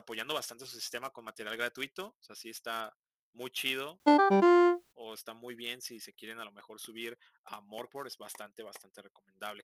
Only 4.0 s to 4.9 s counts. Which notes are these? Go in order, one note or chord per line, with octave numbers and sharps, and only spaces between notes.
D4
G4
G3
F4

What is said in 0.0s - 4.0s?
apoyando bastante su sistema con material gratuito, o sea, sí está muy chido